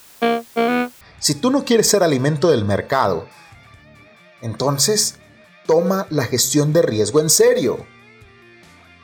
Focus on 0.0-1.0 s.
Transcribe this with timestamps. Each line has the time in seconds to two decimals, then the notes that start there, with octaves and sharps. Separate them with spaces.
0.22 A#3
0.57 A#3
0.68 B3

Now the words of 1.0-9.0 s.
Si tú no quieres ser alimento del mercado, entonces toma la gestión de riesgo en serio.